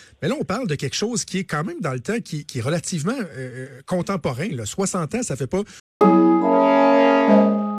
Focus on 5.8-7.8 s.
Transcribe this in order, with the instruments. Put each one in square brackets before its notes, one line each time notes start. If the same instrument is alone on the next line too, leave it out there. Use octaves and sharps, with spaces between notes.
[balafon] F#3 G3 [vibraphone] B3 E4 [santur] G#4
[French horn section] A#3 C#4 [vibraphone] E5 A5 B5
[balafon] G#3 C5 D#5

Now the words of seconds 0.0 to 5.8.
Mais là, on parle de quelque chose qui est quand même dans le temps, qui, qui est relativement euh, contemporain. Là. 60 ans, ça fait pas